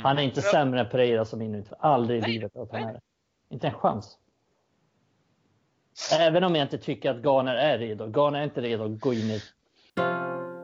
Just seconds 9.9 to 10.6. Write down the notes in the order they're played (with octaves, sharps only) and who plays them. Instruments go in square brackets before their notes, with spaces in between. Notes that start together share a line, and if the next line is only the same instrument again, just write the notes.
[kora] C3 F3 C#4 F4